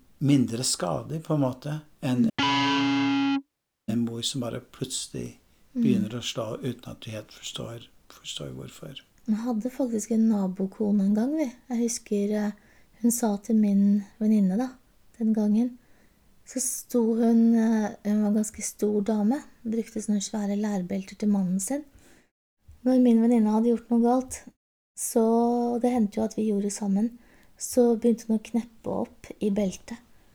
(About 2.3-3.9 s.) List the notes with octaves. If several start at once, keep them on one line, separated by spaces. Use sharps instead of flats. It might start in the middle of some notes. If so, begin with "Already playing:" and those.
C#4 B5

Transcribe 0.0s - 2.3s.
mindre skadelige, på en måte, enn mm.